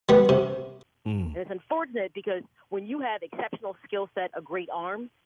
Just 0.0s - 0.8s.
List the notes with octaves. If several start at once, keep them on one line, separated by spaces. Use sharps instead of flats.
G3 B3
C3